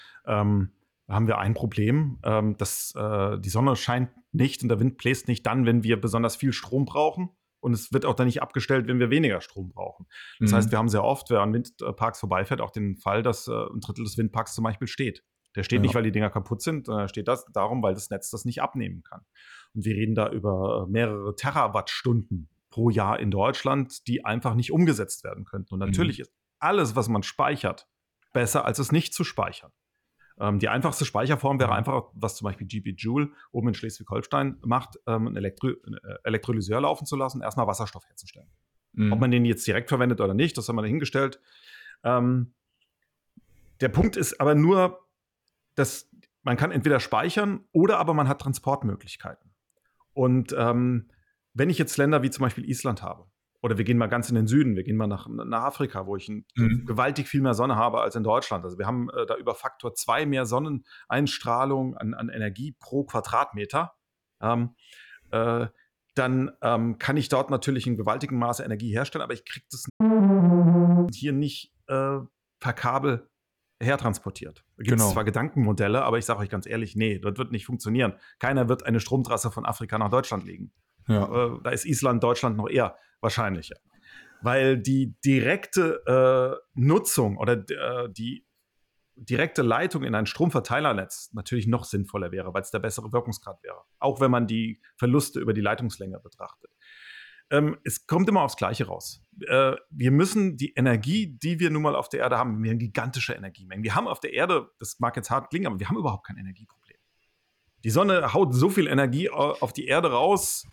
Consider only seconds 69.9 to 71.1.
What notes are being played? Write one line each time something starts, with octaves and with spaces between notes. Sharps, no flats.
A3
G3
F3
E3
F3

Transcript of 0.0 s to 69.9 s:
ähm, haben wir ein Problem, ähm, dass äh, die Sonne scheint nicht und der Wind bläst nicht dann, wenn wir besonders viel Strom brauchen. Und es wird auch dann nicht abgestellt, wenn wir weniger Strom brauchen. Das mhm. heißt, wir haben sehr oft, wer an Windparks vorbeifährt, auch den Fall, dass äh, ein Drittel des Windparks zum Beispiel steht. Der steht ja. nicht, weil die Dinger kaputt sind, sondern steht das darum, weil das Netz das nicht abnehmen kann. Und wir reden da über äh, mehrere Terawattstunden pro Jahr in Deutschland, die einfach nicht umgesetzt werden könnten. Und natürlich mhm. ist alles, was man speichert, besser, als es nicht zu speichern. Ähm, die einfachste Speicherform wäre einfach, was zum Beispiel GP Joule oben in Schleswig-Holstein macht, ähm, einen Elektro äh, Elektrolyseur laufen zu lassen, erstmal Wasserstoff herzustellen. Mhm. Ob man den jetzt direkt verwendet oder nicht, das haben wir dahingestellt. Ähm, der Punkt ist aber nur, dass man kann entweder speichern oder aber man hat Transportmöglichkeiten. Und ähm, wenn ich jetzt Länder wie zum Beispiel Island habe, oder wir gehen mal ganz in den Süden, wir gehen mal nach, nach Afrika, wo ich ein, mhm. gewaltig viel mehr Sonne habe als in Deutschland. Also wir haben äh, da über Faktor zwei mehr Sonneneinstrahlung an, an Energie pro Quadratmeter. Ähm, äh, dann ähm, kann ich dort natürlich in gewaltigem Maße Energie herstellen, aber ich kriege das